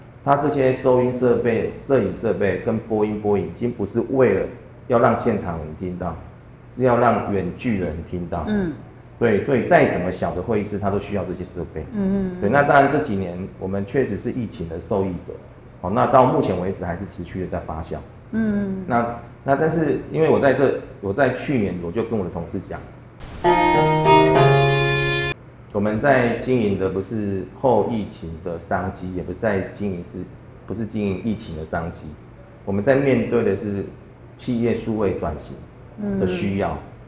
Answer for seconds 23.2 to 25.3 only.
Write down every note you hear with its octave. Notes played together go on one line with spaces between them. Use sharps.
F3 D#4
D#3
C3 D#4
C#3 F4